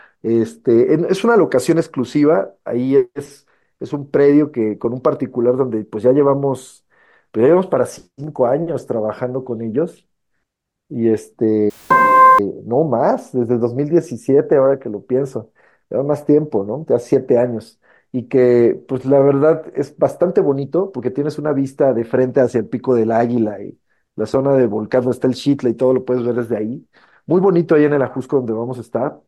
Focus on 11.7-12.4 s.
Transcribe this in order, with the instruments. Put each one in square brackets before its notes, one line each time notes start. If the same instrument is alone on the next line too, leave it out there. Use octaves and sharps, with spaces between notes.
[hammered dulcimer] C5